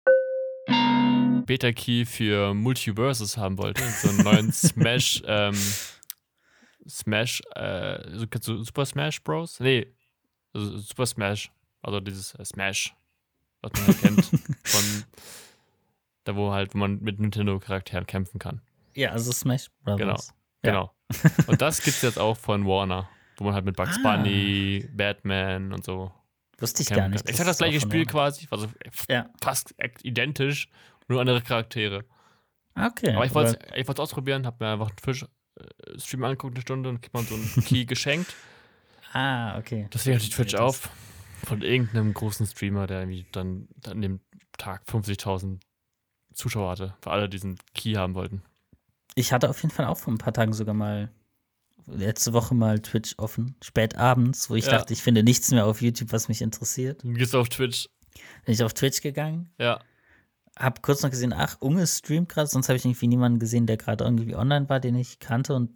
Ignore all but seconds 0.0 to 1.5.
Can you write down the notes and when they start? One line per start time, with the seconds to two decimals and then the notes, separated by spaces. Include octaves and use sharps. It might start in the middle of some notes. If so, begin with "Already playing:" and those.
0.07 C5
0.68 C#2 B3 A#5